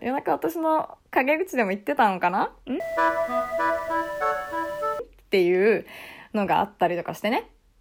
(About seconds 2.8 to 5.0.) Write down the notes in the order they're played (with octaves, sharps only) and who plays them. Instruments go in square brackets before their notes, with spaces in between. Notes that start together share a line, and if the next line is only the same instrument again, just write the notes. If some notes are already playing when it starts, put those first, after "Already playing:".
Already playing: [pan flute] E5
[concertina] E4 B4 D5
B3
E4 B4 D5
[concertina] E4 [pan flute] D5
[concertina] A4 C#5 F#5
E4
A4